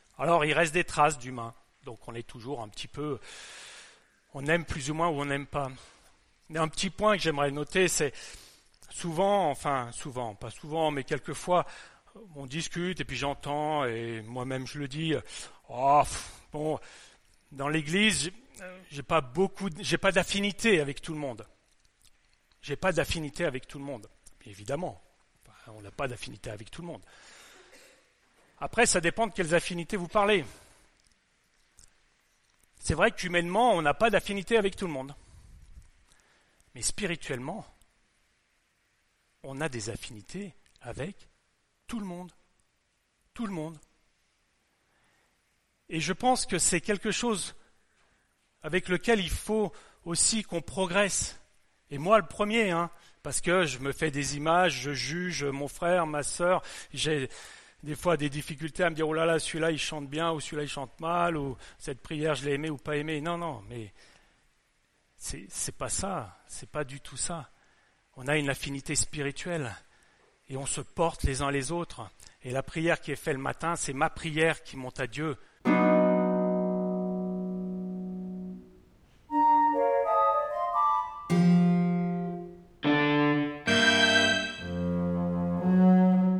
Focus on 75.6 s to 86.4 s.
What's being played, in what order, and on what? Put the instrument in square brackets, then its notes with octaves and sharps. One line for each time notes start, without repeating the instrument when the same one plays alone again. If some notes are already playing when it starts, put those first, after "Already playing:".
[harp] F#3 B3 D4 D#4
[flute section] D4 A#5
A#4 C#5 F5
C#5 E5 A5 D#6
D5
D#5 F5 C6
A5 B5 D6
[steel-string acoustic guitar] F3 G4
[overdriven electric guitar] D3 D4
[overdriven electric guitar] G2 [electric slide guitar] A#3 [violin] E5 [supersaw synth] G6
[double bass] F2
F#3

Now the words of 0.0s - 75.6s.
Alors il reste des traces d'humains. Donc on est toujours un petit peu, on aime plus ou moins ou on n'aime pas. Mais un petit point que j'aimerais noter, c'est souvent, enfin souvent, pas souvent, mais quelquefois, on discute et puis j'entends et moi-même je le dis. Oh, bon, dans l'Église, j'ai pas beaucoup, j'ai pas d'affinité avec tout le monde. J'ai pas d'affinité avec tout le monde, évidemment. on n'a pas d'affinité avec tout le monde. Après, ça dépend de quelles affinités vous parlez. C'est vrai qu'humainement, on n'a pas d'affinité avec tout le monde. Mais spirituellement, on a des affinités avec tout le monde. Tout le monde. Et je pense que c'est quelque chose avec lequel il faut aussi qu'on progresse. Et moi, le premier, hein, parce que je me fais des images, je juge mon frère, ma sœur, j'ai des fois des difficultés à me dire oh là là celui-là il chante bien ou celui-là il chante mal ou cette prière je l'ai aimée ou pas aimée. Non non, mais c'est c'est pas ça, c'est pas du tout ça. On a une affinité spirituelle et on se porte les uns les autres. Et la prière qui est faite le matin, c'est ma prière qui monte à Dieu